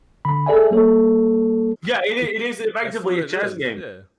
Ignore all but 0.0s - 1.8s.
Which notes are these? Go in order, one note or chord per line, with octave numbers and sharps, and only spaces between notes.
D3 B5
G#4 A4 D5 E5 G#5
G3 A#3 A4 C#5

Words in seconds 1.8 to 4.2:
Yeah, it, it is effectively a That's what it chess is, game. Yeah.